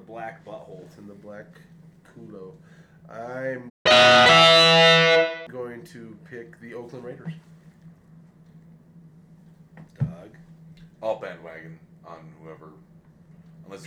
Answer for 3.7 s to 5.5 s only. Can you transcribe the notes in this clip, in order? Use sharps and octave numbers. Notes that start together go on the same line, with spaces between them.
D#5 F#5
B4 E5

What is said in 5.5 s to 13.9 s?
going to pick the Oakland Raiders. Dog. I'll bandwagon on whoever. Unless